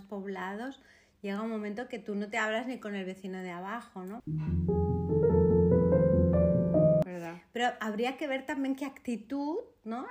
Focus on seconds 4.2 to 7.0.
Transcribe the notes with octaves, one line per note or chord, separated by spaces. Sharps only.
D#3
F2
F2 G#4
C3
D#3 A4
A#4
F2 A4
F2 A4
C3 B4
D#3 C5
F2
F2 D5
C3
D#3 D#5